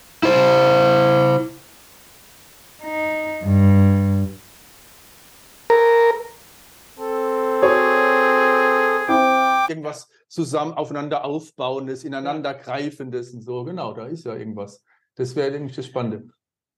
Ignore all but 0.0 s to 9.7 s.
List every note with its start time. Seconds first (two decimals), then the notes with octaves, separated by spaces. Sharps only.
0.23 E4 C5
2.83 D#4
3.44 G2
5.70 A#4
6.99 C4 A4
7.62 F#4 G#4 C#5
9.08 C4 E4 G5 D6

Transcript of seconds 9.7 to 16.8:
irgendwas zusammen aufeinander aufbauendes, ineinander greifendes und so. Genau, da ist ja irgendwas. Das wäre nämlich das Spannende.